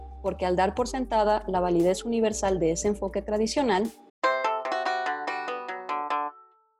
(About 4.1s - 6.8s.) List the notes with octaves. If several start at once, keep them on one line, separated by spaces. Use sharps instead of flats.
C3 C5
C3 A4
C3
F#4
G3 F#4
D3
G3 F#4
B3
F#3
D3
D3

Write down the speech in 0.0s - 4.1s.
porque al dar por sentada la validez universal de ese enfoque tradicional,